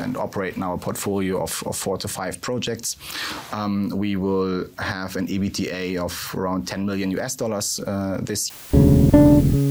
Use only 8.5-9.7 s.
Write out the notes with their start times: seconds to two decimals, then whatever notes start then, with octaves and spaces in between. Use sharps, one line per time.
8.73 E1 D2 C#3
9.12 E1 D2 C#3 D4
9.53 C#3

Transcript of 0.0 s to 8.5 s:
and operate now a portfolio of, of four to five projects. Um, we will have an EBITDA of around 10 million US dollars uh, this